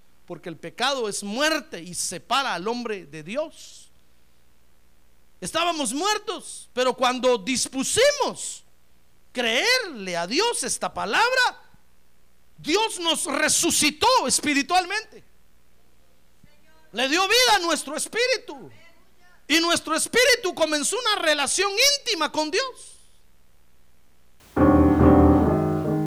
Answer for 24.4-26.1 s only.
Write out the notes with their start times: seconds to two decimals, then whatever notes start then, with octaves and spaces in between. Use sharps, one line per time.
24.56 E1 D#2 D3 G3 C4
24.99 E1 D#2 D3 G3 C4
25.40 F#2 D#3 G#3
25.84 D#3 G#3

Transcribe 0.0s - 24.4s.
porque el pecado es muerte y separa al hombre de Dios. Estábamos muertos, pero cuando dispusimos creerle a Dios esta palabra, Dios nos resucitó espiritualmente. Le dio vida a nuestro espíritu. Y nuestro espíritu comenzó una relación íntima con Dios.